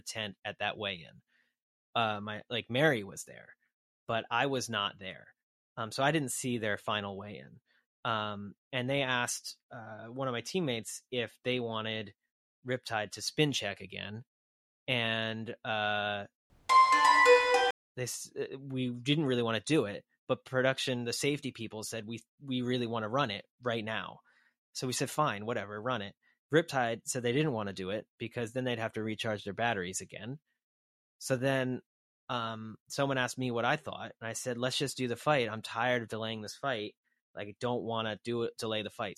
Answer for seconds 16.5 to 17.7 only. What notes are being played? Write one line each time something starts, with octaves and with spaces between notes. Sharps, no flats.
C6
D4
B5
B4
G4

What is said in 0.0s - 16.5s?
tent at that weigh-in. Uh, my like Mary was there, but I was not there. Um, so I didn't see their final weigh-in. Um, and they asked uh, one of my teammates if they wanted Riptide to spin check again, and uh,